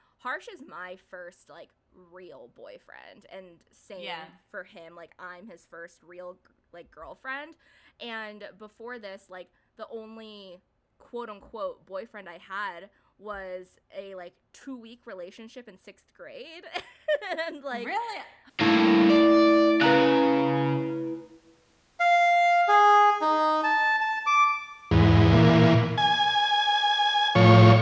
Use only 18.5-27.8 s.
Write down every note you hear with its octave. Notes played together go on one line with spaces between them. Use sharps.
G2 A3 A#3 E4
D5
C#3 B4 A#5 F#6
F5
G#4
D#4
A5
A5
D6
E2 G#2
A#2 E3
G#5
A2 F3 C#5